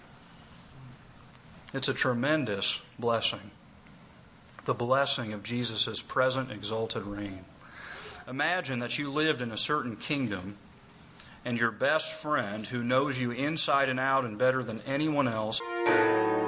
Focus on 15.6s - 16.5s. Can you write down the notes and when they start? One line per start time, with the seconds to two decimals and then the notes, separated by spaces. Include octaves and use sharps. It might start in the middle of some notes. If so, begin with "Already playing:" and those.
Already playing: F4 A#4
15.86 A2 F#3 B3 D#4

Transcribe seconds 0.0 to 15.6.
it's a tremendous blessing. The blessing of Jesus' present exalted reign. Imagine that you lived in a certain kingdom and your best friend, who knows you inside and out and better than anyone else,